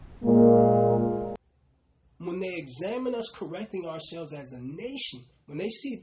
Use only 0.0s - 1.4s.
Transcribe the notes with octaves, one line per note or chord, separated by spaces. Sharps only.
A#2 G#3 A#3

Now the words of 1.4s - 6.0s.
When they examine us correcting ourselves as a nation, when they see